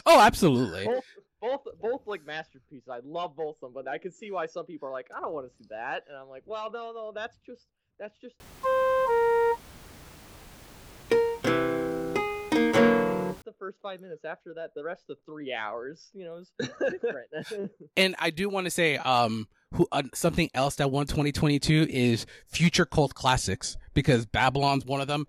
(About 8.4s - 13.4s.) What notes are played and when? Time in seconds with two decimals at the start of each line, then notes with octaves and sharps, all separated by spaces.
8.64 C5
9.07 A#4
11.11 A#4
11.44 C3 E3
12.16 G#4
12.52 A#3 D#4
12.73 D3 E3 F#3 G#3 A#3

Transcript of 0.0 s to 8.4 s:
oh absolutely Both, both, both like masterpieces. I love both of them, but I can see why some people are like, I don't want to see that, and I'm like, well, no, no, that's just that's just